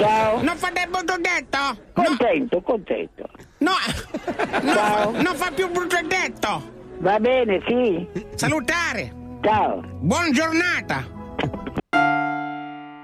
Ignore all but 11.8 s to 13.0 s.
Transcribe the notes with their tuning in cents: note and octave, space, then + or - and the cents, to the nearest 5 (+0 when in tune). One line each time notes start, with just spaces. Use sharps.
D3 +0 F5 +0